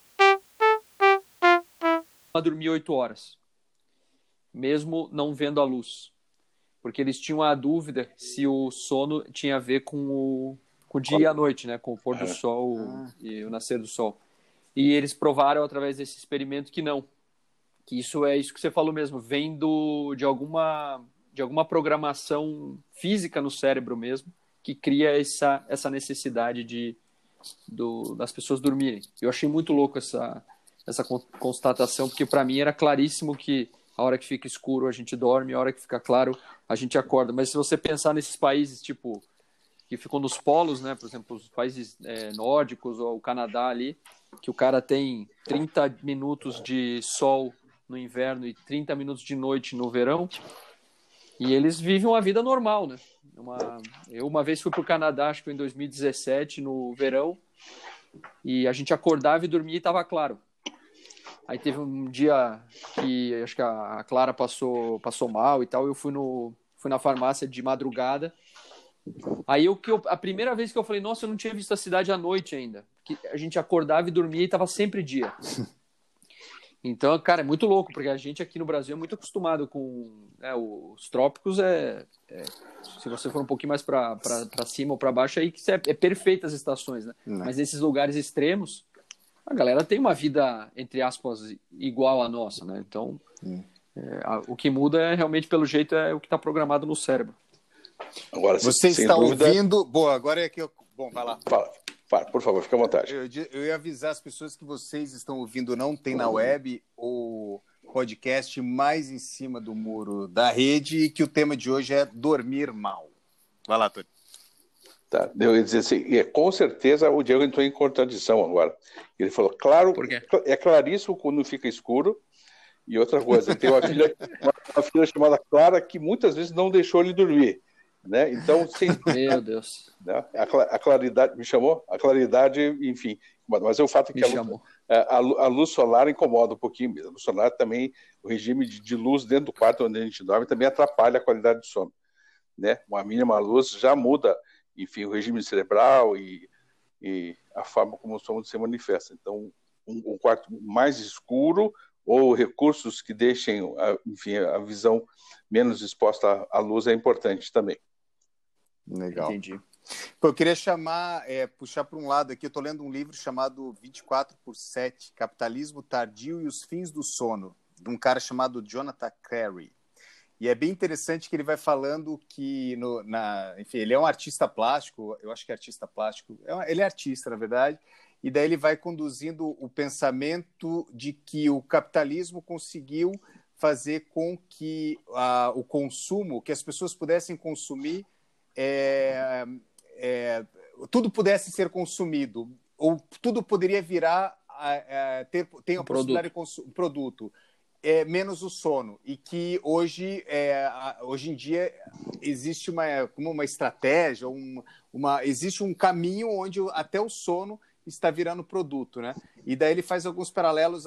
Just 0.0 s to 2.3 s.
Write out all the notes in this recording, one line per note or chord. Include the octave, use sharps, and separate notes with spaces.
G4
A4
G4
F4
E4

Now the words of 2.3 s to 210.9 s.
a dormir oito horas, mesmo não vendo a luz. Porque eles tinham a dúvida se o sono tinha a ver com o, com o dia e a noite, né? com o pôr do é. sol e o nascer do sol. E eles provaram através desse experimento que não. que isso é isso que você falou mesmo, vem do, de alguma de alguma programação física no cérebro mesmo que cria essa, essa necessidade de do, das pessoas dormirem. Eu achei muito louco essa essa constatação porque para mim era claríssimo que a hora que fica escuro a gente dorme, a hora que fica claro a gente acorda. Mas se você pensar nesses países tipo que ficam nos polos, né? Por exemplo, os países é, nórdicos ou o Canadá ali, que o cara tem 30 minutos de sol no inverno e 30 minutos de noite no verão. E eles vivem uma vida normal, né? Uma... Eu uma vez fui para o Canadá, acho que em 2017, no verão, e a gente acordava e dormia e estava claro. Aí teve um dia que acho que a Clara passou, passou mal e tal, eu fui, no, fui na farmácia de madrugada. Aí eu, que eu, a primeira vez que eu falei, nossa, eu não tinha visto a cidade à noite ainda. Que a gente acordava e dormia e estava sempre dia. Então, cara, é muito louco, porque a gente aqui no Brasil é muito acostumado com né, os trópicos. É, é, se você for um pouquinho mais para cima ou para baixo, aí que é, é perfeita as estações, né? Não. Mas nesses lugares extremos, a galera tem uma vida, entre aspas, igual à nossa, né? Então, hum. é, a, o que muda é realmente, pelo jeito, é o que está programado no cérebro. Agora, você está dúvida... ouvindo. Boa, agora é que eu. Bom, vai lá. Fala. Fala, por favor, fique à vontade. Eu, eu, ia avisar as pessoas que vocês estão ouvindo, não tem na web o podcast mais em cima do muro da rede e que o tema de hoje é dormir mal. Vai lá, Tony. Tá, eu ia dizer assim, é, com certeza o Diego entrou em contradição agora. Ele falou, claro, é claríssimo quando fica escuro. E outra coisa, tem uma filha, uma, uma filha chamada Clara que muitas vezes não deixou ele dormir. Né? Então, sem... Meu Deus. Né? A, claridade, me chamou? A claridade, enfim, mas é o fato que a luz, é, a, a luz, solar incomoda um pouquinho mesmo. A luz solar também, o regime de, de, luz dentro do quarto onde a gente dorme também atrapalha a qualidade do sono. Né? Uma mínima luz já muda, enfim, o regime cerebral e, e a forma como o sono se manifesta. Então, um, um quarto mais escuro ou recursos que deixem, enfim, a visão menos exposta à luz é importante também. Legal. Entendi. Eu queria chamar, é, puxar para um lado aqui, eu estou lendo um livro chamado 24 por 7, Capitalismo Tardio e os Fins do Sono, de um cara chamado Jonathan Carey. E é bem interessante que ele vai falando que, no, na, enfim, ele é um artista plástico, eu acho que é artista plástico, é ele é artista, na verdade, e daí ele vai conduzindo o pensamento de que o capitalismo conseguiu fazer com que uh, o consumo, que as pessoas pudessem consumir é, é, tudo pudesse ser consumido, ou tudo poderia virar a, ter, tem a um possibilidade produto. de um produto, é, menos o sono. E que hoje, é, hoje em dia existe uma, como uma estratégia, uma, uma, existe um caminho onde até o sono está virando produto, né? E daí ele faz alguns paralelos